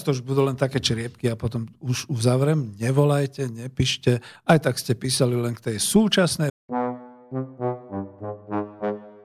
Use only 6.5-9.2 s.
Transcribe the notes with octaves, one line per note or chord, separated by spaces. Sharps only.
B2
C3
B2
G2
G#2
G#2
G#2